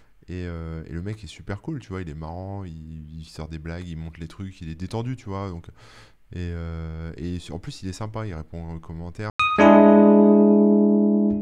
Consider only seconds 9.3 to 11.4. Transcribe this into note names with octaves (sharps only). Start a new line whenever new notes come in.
D#6
G#3 D4 E4 G#4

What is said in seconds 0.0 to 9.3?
Et, euh, et le mec est super cool, tu vois, il est marrant, il, il sort des blagues, il monte les trucs, il est détendu, tu vois. Donc Et, euh, et en plus, il est sympa, il répond aux commentaires.